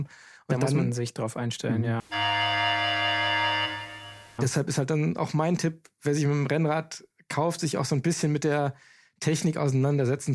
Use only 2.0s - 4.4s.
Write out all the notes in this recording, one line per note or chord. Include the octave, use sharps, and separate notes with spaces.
G#2 D5 F5 A#5 G#6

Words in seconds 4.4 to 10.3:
Deshalb ist halt dann auch mein Tipp, wer sich mit dem Rennrad kauft, sich auch so ein bisschen mit der Technik auseinandersetzen.